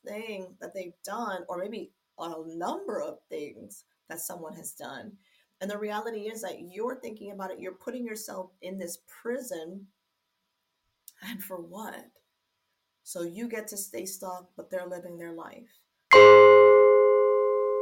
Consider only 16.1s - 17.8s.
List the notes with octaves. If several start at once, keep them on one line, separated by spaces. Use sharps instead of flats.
G#4 C5 C6 C7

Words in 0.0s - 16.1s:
thing that they've done, or maybe a number of things that someone has done. And the reality is that you're thinking about it, you're putting yourself in this prison. And for what? So you get to stay stuck, but they're living their life